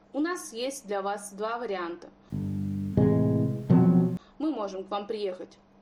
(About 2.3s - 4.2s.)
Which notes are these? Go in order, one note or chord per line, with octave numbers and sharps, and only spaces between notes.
G1
A2 C3 E3 G#3
B2 F3 F#3 C4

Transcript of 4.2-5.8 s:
Мы можем к вам приехать